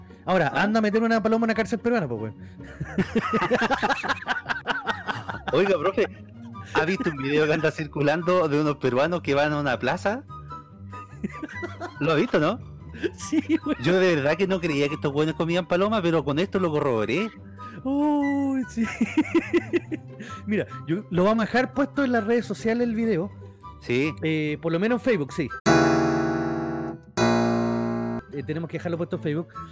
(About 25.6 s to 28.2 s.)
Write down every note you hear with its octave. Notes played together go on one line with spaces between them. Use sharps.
D#2 C#3 E3 B4
A#1 A#2 B4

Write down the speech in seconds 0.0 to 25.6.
Ahora, Ah. anda a meter una paloma en una cárcel peruana, pues, weón. Oiga, profe, ¿ha visto un video que anda circulando de unos peruanos que van a una plaza? ¿Lo ha visto, no? Sí, weón. Yo de verdad que no creía que estos buenos comían palomas, pero con esto lo corroboré. Uy, sí. Mira, yo lo vamos a dejar puesto en las redes sociales el video. Sí, eh, por lo menos en Facebook, sí.